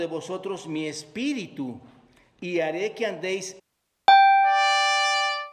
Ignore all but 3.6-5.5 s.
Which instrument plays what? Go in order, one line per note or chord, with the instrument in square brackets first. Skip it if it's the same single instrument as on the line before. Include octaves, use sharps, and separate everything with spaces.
[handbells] G5
[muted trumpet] D5